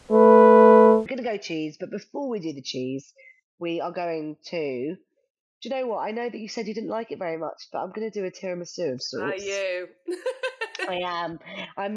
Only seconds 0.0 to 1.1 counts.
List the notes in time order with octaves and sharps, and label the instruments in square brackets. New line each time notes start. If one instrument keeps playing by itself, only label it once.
[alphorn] A3 [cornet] B4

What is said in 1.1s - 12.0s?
going to go cheese. But before we do the cheese, we are going to do you know what? I know that you said you didn't like it very much, but I'm going to do a tiramisu of sorts. Are you? I am. I'm